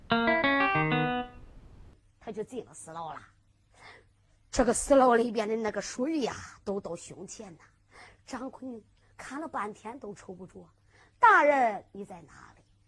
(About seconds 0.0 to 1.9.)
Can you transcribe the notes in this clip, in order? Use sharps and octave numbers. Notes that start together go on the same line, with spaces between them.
A#3
E4
C#4
G4
D#3
B3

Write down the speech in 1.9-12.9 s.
他就进了死牢了。这个死牢里边的那个水呀，都到胸前呐。张坤看了半天都瞅不着。大人你在哪里？